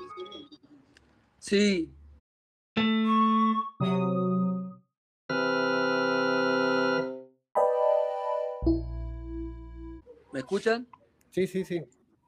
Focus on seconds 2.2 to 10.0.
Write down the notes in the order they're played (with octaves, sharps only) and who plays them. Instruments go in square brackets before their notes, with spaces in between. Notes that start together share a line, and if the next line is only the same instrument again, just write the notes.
[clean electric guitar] A3
[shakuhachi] C#6
[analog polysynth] C3 F#3 D#6
[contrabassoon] C3 [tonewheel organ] E3 B4 F6
[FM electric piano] B4 D5 D#5 G5 A5 B5
A#1 E4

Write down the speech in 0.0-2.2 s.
Sí,